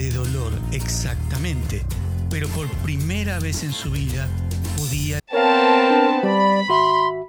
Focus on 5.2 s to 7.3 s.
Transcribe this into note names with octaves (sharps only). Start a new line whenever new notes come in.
B3 C4 A#4 C#5 F5 A5
D4
G3 D5 B5
G#1 F#4 E5 C6